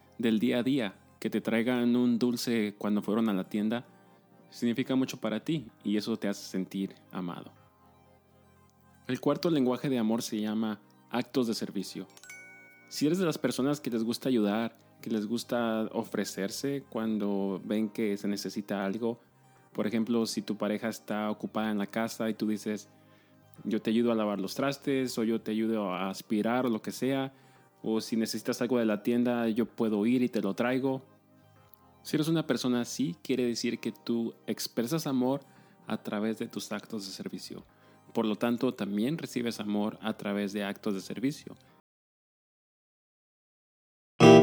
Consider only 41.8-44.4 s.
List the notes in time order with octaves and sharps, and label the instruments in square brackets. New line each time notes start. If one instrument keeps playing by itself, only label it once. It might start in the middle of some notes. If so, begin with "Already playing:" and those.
[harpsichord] A#2 G4 [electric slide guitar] E3 E4